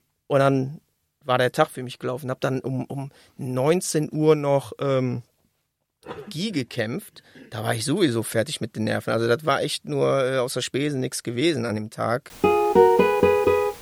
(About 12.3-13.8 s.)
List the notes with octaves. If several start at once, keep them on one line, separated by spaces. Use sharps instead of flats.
F4 G#4
F#4 A#4
G#4 B4
G#4 B4
G#4 B4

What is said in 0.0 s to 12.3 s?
und dann war der Tag für mich gelaufen. Hab dann um, um 19 Uhr noch ähm, Gi gekämpft. Da war ich sowieso fertig mit den Nerven. Also das war echt nur äh, außer Spesen nichts gewesen an dem Tag.